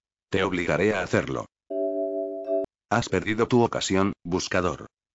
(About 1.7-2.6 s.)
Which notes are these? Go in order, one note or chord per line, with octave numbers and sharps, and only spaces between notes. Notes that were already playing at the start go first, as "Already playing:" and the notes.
Already playing: D4 G4 C#5 E5
D4 G4 C#5 E5